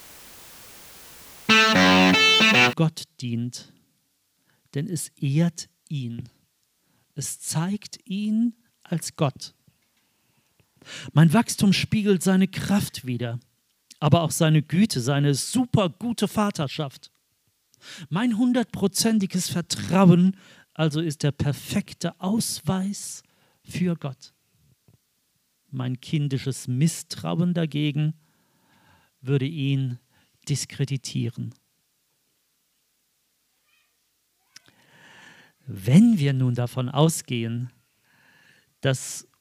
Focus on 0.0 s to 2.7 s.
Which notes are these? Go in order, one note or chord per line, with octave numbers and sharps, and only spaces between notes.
A3
F#2
A4
A3
B2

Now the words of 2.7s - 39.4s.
Gott dient, denn es ehrt ihn. Es zeigt ihn als Gott. Mein Wachstum spiegelt seine Kraft wider, aber auch seine Güte, seine super gute Vaterschaft. Mein hundertprozentiges Vertrauen also ist der perfekte Ausweis für Gott. Mein kindisches Misstrauen dagegen würde ihn diskreditieren. Wenn wir nun davon ausgehen, dass